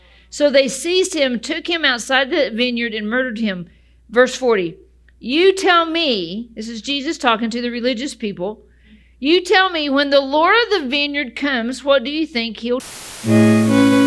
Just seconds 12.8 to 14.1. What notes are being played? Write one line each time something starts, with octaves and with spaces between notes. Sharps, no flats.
A2 G#4 D#5
C#4 B4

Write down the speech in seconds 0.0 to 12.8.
So they seized him, took him outside the vineyard, and murdered him. Verse 40 You tell me, this is Jesus talking to the religious people, you tell me, when the Lord of the vineyard comes, what do you think he'll